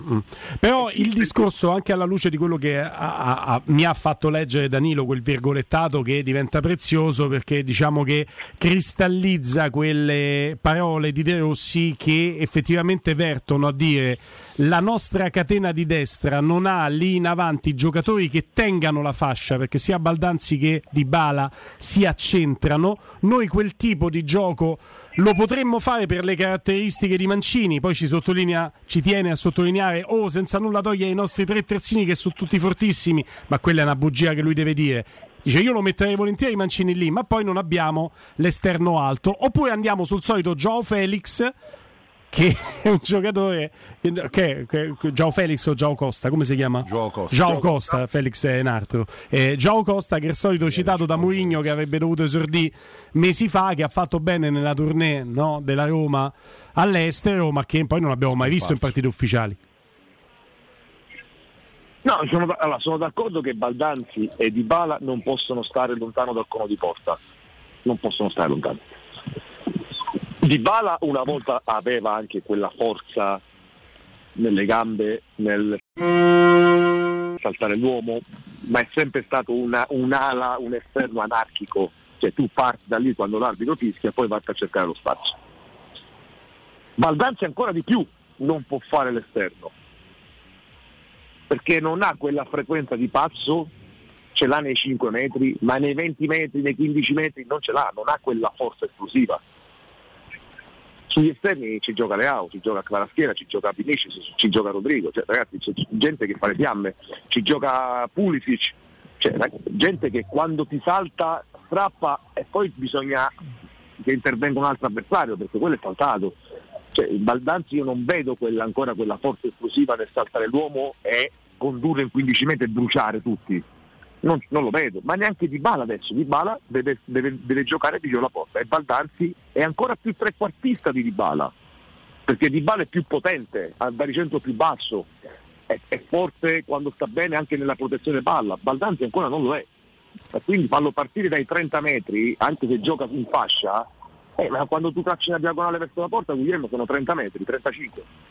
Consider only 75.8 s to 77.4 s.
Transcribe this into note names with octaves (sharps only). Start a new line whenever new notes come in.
F3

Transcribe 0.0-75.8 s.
mm. Però il discorso, anche alla luce di quello che ha, ha, mi ha fatto leggere Danilo, quel virgolettato che diventa prezioso perché diciamo che cristallizza quelle parole di De Rossi che effettivamente vertono a dire la nostra catena di destra non ha lì in avanti giocatori che tengano la fascia perché sia Baldanzi che Di Bala si accentrano. Noi quel tipo di gioco lo potremmo fare per le caratteristiche di Mancini, poi ci sottolinea, ci tiene a sottolineare, oh senza nulla toglie ai nostri tre terzini che sono tutti fortissimi, ma quella è una bugia che lui deve dire. Dice io lo metterei volentieri Mancini lì, ma poi non abbiamo l'esterno alto. Oppure andiamo sul solito Joao Felix che è un giocatore che, che, Giao Felix o Giao Costa come si chiama? Giao Costa, Giao Costa Felix è un altro. Eh, Giao Costa che è il solito citato da Mourinho che avrebbe dovuto esordire mesi fa che ha fatto bene nella tournée no, della Roma all'estero ma che poi non abbiamo mai visto in partite ufficiali. No, sono, allora, sono d'accordo che Baldanzi e Dybala non possono stare lontano dal cono di porta. Non possono stare lontano di Bala una volta aveva anche quella forza nelle gambe nel